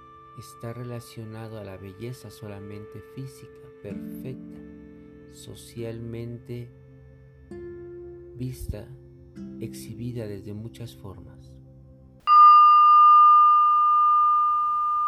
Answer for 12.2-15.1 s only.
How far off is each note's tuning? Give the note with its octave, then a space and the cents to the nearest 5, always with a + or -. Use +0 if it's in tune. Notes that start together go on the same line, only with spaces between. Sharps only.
D6 +45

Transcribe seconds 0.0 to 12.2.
está relacionado a la belleza solamente física, perfecta, socialmente vista, exhibida desde muchas formas.